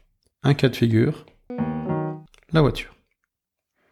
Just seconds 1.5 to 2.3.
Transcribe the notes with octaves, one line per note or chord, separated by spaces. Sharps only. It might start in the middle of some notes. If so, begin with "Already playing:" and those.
Already playing: B3
D#2
D#3 F#3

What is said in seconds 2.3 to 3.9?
la voiture.